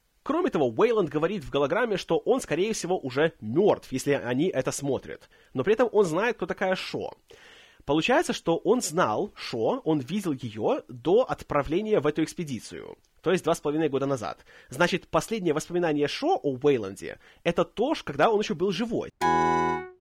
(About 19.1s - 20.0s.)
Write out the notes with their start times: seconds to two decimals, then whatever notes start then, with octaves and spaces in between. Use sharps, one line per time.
19.21 E2 F#4 G#5 B5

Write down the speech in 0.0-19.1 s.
Кроме того, Уэйланд говорит в голограмме, что он, скорее всего, уже мертв, если они это смотрят. Но при этом он знает, кто такая Шо. Получается, что он знал Шо, он видел ее до отправления в эту экспедицию. То есть два с половиной года назад. Значит, последнее воспоминание Шо о Уэйланде— это то, когда он еще был живой.